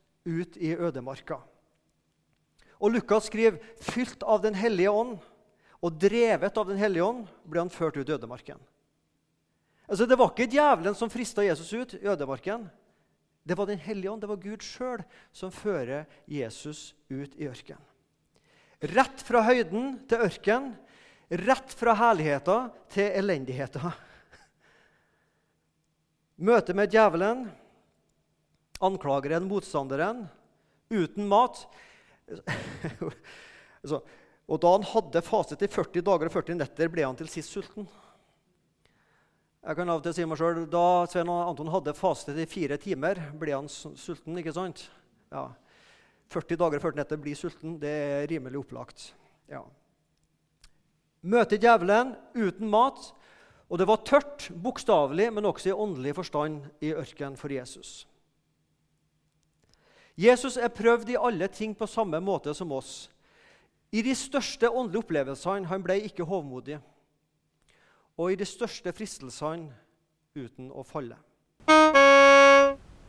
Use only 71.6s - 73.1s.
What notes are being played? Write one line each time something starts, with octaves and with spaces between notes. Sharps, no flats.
D#4
C#4